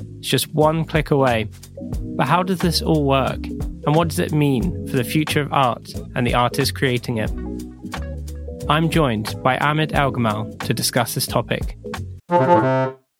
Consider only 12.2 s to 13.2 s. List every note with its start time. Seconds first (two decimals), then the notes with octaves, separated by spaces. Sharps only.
12.31 F3
12.38 C3
12.46 F3
12.53 A2
12.61 C3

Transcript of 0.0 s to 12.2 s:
It's just one click away. But how does this all work? And what does it mean for the future of art and the artists creating it? I'm joined by Ahmed Elgammal to discuss this topic.